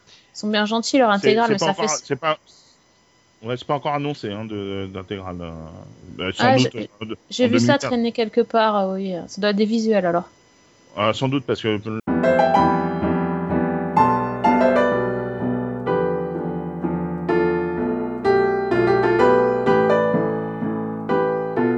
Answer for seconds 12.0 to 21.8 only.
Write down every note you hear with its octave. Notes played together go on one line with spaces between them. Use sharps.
F2 E3 G3 B3
C5 E5
E5 G5
F2 E3 G3 B3 G5 B5
F2 E3 G3 B3
F2 E3 G3 B3
B1 B2 G3 B3 A5 C6
B1 B2 G3 B3 F5 A5
C5 E5
B4 D5
B1 B2 G3 B3
B1 B2 G3 B3
E2 D3 F3 G4 B4
E2 D3 F3
E2 D3 F3
E2 D3 F3 F4 A4
B1 B2 A3
B1 B2 A3 G4
B1 B2 A3 F4
G4
F4 A4
B1 B2 A3 G4 B4
A1 A2 E3 A3 G4 B4
B4 D5
A1 A2 E3 A3
A1 A2 E3 A3
A1 A2 E3 A3 G4 B4
B2 B3 F4 A4